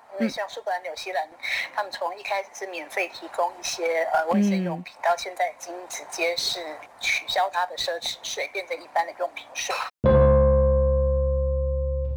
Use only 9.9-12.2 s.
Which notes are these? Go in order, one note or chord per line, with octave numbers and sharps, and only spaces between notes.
C#2 C5